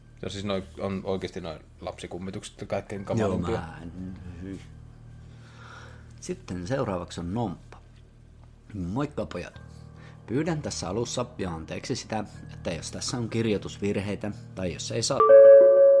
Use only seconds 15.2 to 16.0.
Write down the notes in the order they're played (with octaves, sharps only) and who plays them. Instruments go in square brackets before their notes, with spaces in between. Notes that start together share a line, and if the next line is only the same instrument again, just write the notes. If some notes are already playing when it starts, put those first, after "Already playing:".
Already playing: [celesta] A4 D6
C#5
C#5
F#4
C#5